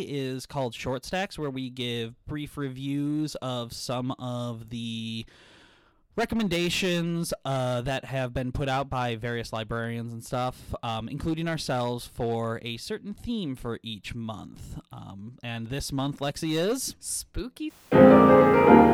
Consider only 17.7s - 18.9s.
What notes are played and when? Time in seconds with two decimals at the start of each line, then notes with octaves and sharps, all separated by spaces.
17.92 F2 D3 G#3 C4
18.10 A#4 D5
18.29 G#4 C5
18.41 G#4
18.54 A#4
18.61 G#4
18.67 D#2 D#3 G3 A#3 F4 A#4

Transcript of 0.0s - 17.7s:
is called Short Stacks, where we give brief reviews of some of the recommendations uh, that have been put out by various librarians and stuff, um, including ourselves, for a certain theme for each month. Um, and this month, Lexi is Spooky